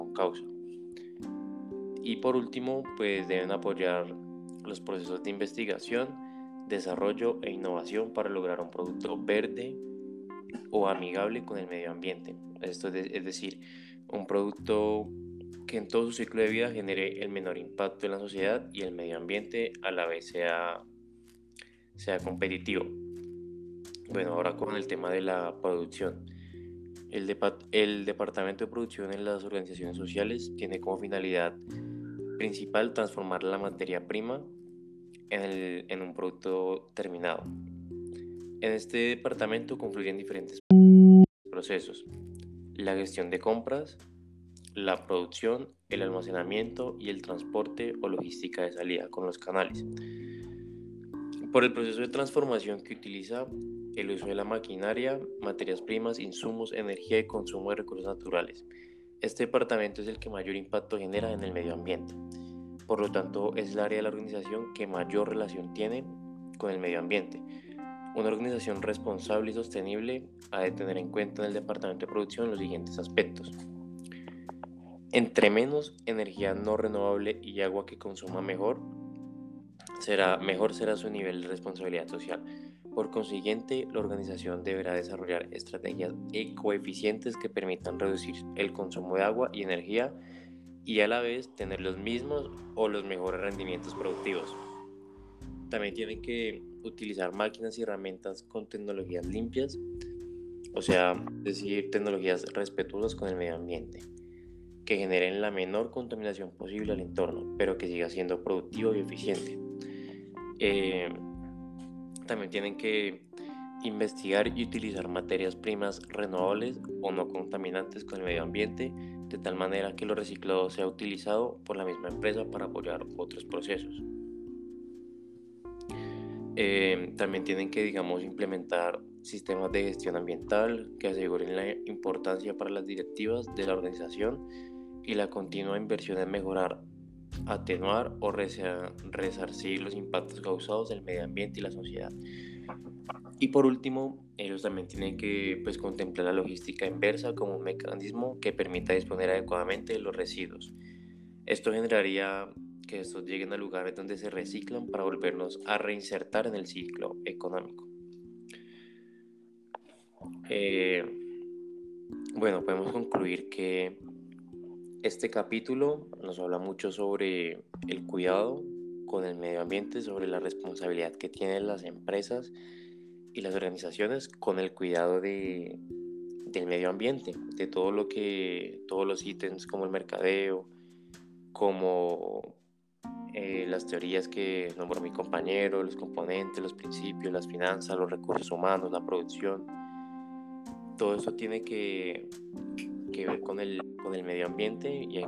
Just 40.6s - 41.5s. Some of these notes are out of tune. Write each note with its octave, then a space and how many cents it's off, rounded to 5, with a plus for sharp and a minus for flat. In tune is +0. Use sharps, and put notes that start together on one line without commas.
F#3 +25